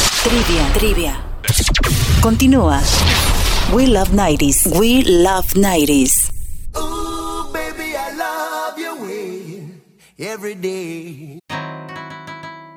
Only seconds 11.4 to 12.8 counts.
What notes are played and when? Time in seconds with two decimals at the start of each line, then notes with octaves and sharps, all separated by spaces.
11.49 D#3 F#3 C4 E4 D#5
11.89 F#4
11.96 E4
12.10 E4
12.27 E4
12.43 E4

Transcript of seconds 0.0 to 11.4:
Trivia, trivia. Continúa. We Love 90s. We Love 90s. Ooh, baby, I love your way every day.